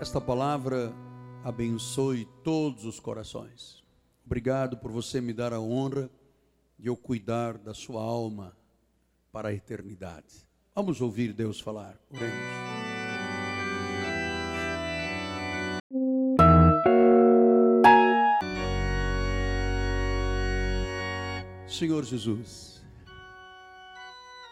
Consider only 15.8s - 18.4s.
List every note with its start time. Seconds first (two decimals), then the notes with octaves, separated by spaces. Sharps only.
15.93 C4
16.39 E2 D#3 E5
16.86 A#3 F#4 C#5 F5
17.84 G#5 A#5